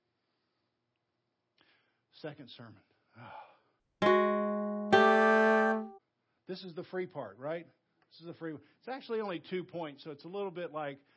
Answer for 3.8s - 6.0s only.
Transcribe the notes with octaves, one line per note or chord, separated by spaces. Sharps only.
G#3 F#4
A3 G4 D5 G5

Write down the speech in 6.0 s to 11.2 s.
This is the free part, right? This is the free. It's actually only two points, so it's a little bit like